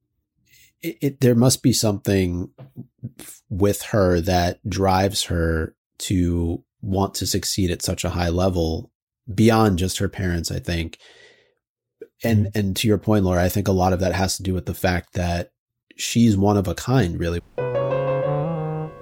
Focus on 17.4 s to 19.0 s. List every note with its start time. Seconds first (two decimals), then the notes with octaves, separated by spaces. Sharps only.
17.58 C3 B4
17.71 B2 C#5
17.80 C3
17.90 C#3 C5
18.07 C5
18.23 D3 C#5
18.46 E3
18.55 D#3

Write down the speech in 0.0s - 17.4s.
it, it there must be something with her that drives her to want to succeed at such a high level beyond just her parents, I think. And mm-hmm. and to your point, Laura, I think a lot of that has to do with the fact that she's one of a kind, really.